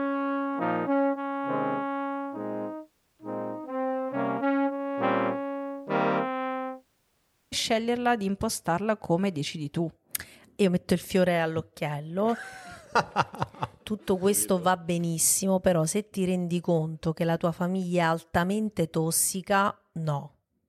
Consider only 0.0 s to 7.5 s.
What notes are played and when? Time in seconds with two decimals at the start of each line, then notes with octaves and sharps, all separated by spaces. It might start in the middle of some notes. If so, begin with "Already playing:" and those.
Already playing: C#4
0.57 A#2 F3 A#3 D#4
0.87 C#4
1.16 C#4
1.45 C3 D#3 G#3 C4
2.34 A#2 G#3 C4 D#4
3.22 A#2 G#3 C4 D#4
3.67 C4
4.11 C3 G3 A#3 C#4
4.41 C#4
4.71 C#4
4.99 A#2 G3 C4
5.88 D#3 G3 A#3 C4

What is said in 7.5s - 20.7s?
sceglierla di impostarla come decidi tu. Io metto il fiore all'occhiello. Tutto questo va benissimo, però se ti rendi conto che la tua famiglia è altamente tossica, no.